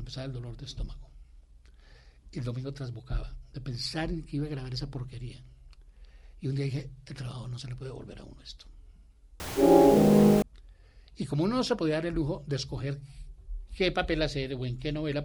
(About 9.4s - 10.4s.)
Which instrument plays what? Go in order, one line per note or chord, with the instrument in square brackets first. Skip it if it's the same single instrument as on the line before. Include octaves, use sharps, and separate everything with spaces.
[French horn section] F3 C#4 D4 E4 G4 G#4
B2 D#3 F#3 G#3